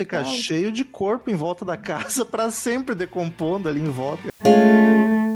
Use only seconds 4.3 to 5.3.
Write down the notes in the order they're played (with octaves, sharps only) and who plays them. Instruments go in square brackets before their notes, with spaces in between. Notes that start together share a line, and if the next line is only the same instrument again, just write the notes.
[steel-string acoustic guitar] G#3 C#4 F4 [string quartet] A3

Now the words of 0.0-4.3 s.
Fica cheio de corpo em volta da casa para sempre decompondo ali em volta.